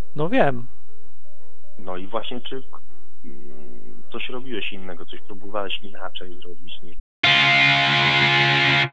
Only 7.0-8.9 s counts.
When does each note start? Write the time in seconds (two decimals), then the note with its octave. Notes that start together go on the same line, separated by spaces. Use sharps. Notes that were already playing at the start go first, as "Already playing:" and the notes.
7.24 C#3 F4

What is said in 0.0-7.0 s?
No wiem. No i właśnie czy mm, coś robiłeś innego, coś próbowałeś inaczej zrobić niż...